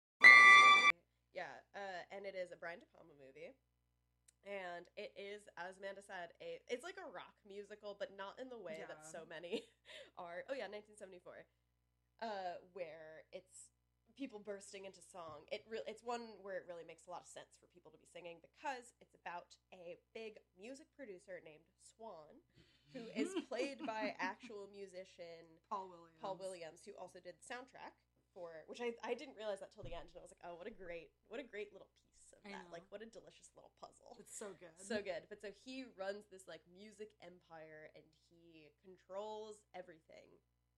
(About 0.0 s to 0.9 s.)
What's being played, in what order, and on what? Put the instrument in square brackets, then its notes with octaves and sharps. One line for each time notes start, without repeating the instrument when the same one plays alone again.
[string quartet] D6 [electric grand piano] B6 C7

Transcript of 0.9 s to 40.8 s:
quick. Yeah, uh, and it is a Brian De Palma movie, and it is, as Amanda said, a it's like a rock musical, but not in the way that so many are. Oh yeah, 1974, uh, where it's people bursting into song. It re- it's one where it really makes a lot of sense for people to be singing because it's about a big music producer named Swan, who is played by actual musician Paul Williams. Paul Williams, who also did the soundtrack for which I, I didn't realize that till the end, and I was like, oh, what a great what a great little piece of I that, know. like what a delicious little puzzle. It's so good. So good. But so he runs this like music empire, and he controls everything.